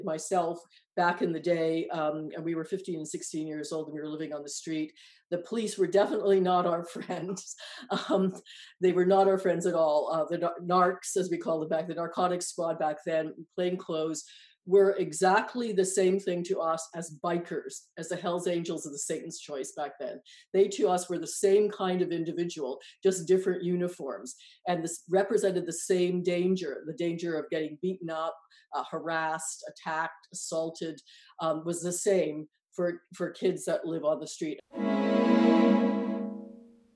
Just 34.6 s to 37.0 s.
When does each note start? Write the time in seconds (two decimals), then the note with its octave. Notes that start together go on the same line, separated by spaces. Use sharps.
34.77 G#3 A#3 C4 C#4 E4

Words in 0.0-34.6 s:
myself, back in the day, um, and we were 15 and 16 years old, and we were living on the street. The police were definitely not our friends. Um, they were not our friends at all. Uh, the narcs, as we called it back, the narcotics squad back then, plain clothes, were exactly the same thing to us as bikers, as the Hells Angels of the Satan's Choice back then. They to us were the same kind of individual, just different uniforms. And this represented the same danger the danger of getting beaten up, uh, harassed, attacked, assaulted um, was the same for, for kids that live on the street.